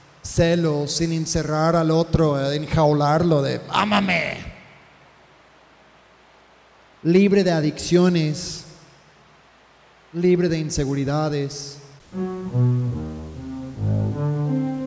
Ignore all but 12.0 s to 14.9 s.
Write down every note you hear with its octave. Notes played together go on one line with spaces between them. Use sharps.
F#3
B2
D#2
C3
G#1
D3
C4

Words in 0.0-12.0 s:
celos, sin encerrar al otro, enjaularlo de ámame. Libre de adicciones, libre de inseguridades,